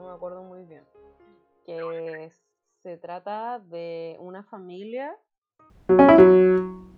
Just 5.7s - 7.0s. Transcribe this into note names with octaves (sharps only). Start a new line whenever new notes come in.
F#3
C#4
E4
F#3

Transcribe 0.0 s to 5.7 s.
me acuerdo muy bien. Que se trata de una familia